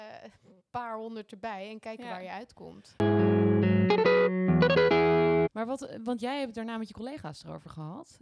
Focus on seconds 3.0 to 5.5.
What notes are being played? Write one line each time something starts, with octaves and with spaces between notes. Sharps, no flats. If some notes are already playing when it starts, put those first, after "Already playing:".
Already playing: G#2 E4 G#4
F#3
F#3
G#4
A4
F#3 G#4 B4
E2
B4
C#5
G#4 B4
E2 E4 G#4